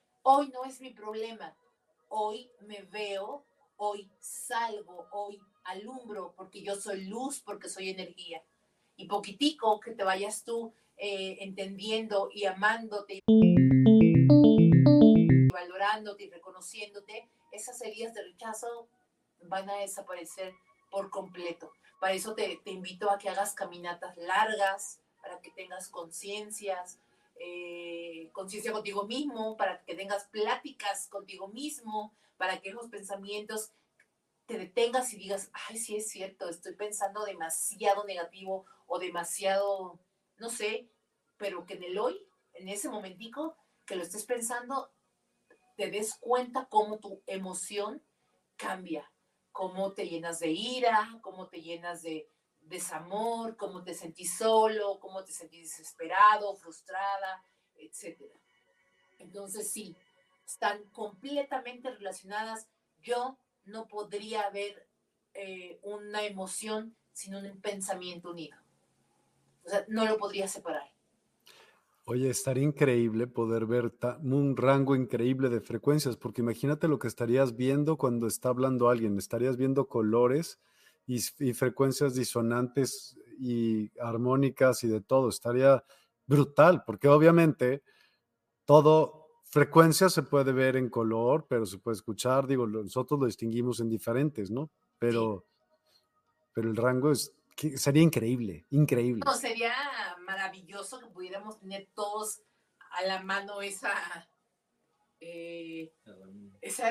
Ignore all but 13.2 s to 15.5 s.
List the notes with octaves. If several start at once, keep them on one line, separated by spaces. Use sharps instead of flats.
A3
F3
C3
C3
A3
E3
C3
D4
A3
E3
C3
D4
A3
E3
C3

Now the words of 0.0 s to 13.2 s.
hoy no es mi problema. Hoy me veo, hoy salgo, hoy alumbro, porque yo soy luz, porque soy energía. Y poquitico que te vayas tú eh, entendiendo y amándote y